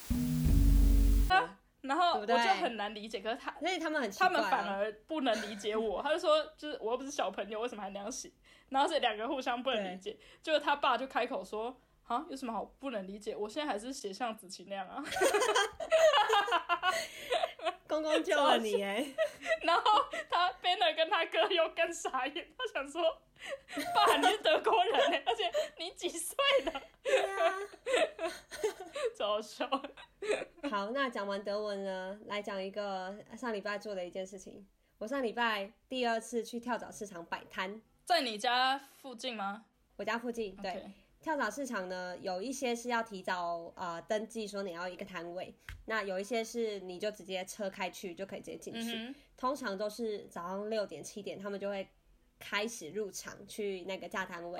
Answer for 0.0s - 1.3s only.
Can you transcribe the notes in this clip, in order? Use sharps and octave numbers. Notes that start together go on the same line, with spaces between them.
D#3 B3
F#1 D2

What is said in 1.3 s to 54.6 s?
啊，然后我就很难理解，可是他所以他们很他们反而不能理解我， 他就说，就是我又不是小朋友，为什么还那样写？然后是两个互相不能理解，就是他爸就开口说：“啊，有什么好不能理解？我现在还是写像子琪那样啊。公公救了你哎，”然后 他 Banner 跟他哥又更傻眼，他想说：“爸，你是德国人哎，而且你几岁了对啊。？”超好笑。好，那讲完德文呢，来讲一个上礼拜做的一件事情。我上礼拜第二次去跳蚤市场摆摊，在你家附近吗？我家附近。对跳蚤市场呢，有一些是要提早呃登记说你要一个摊位，那有一些是你就直接车开去就可以直接进去。嗯通常都是早上六点七点，他们就会开始入场去那个架摊位。